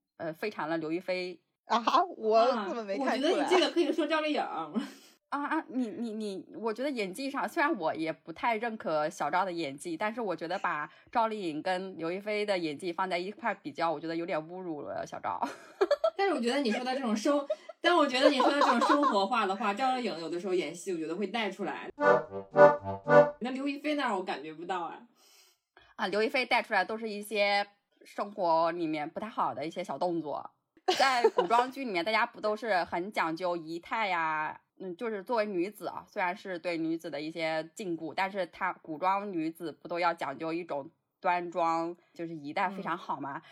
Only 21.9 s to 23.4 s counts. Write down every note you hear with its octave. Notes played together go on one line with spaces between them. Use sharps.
D#3 G3 B3 D4
G2
D#3 G3 B3 D4
G2
D#3 G3 B3 D4